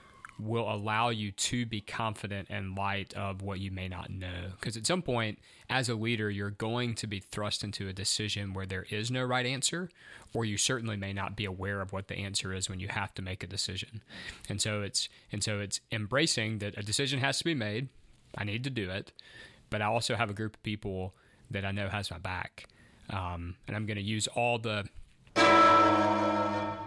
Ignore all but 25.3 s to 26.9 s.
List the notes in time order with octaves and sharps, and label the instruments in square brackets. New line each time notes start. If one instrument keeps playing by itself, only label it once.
[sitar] G2 D#4 E4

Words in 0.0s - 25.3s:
will allow you to be confident in light of what you may not know. Because at some point, as a leader, you're going to be thrust into a decision where there is no right answer, or you certainly may not be aware of what the answer is when you have to make a decision. And so it's and so it's embracing that a decision has to be made. I need to do it, but I also have a group of people that I know has my back, um, and I'm going to use all the